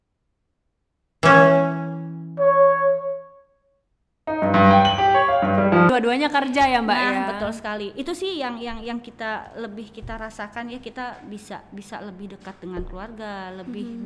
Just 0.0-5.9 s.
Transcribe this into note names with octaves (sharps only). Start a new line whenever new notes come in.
E3 C#4
C#5
D#4
G2
G2
G5
F#7
G4
C#5
F5
G2
G3
F3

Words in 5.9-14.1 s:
dua-duanya kerja ya Mbak nah ya. betul sekali itu sih yang yang yang kita lebih kita rasakan ya kita bisa bisa lebih dekat dengan keluarga lebih Hmm.